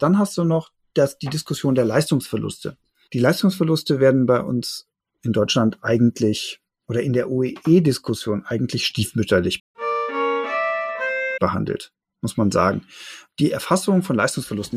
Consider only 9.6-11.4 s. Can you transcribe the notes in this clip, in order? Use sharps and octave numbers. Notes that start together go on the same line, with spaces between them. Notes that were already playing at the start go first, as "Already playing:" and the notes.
A#4 D5
C#4 A#4
D5 E5
C5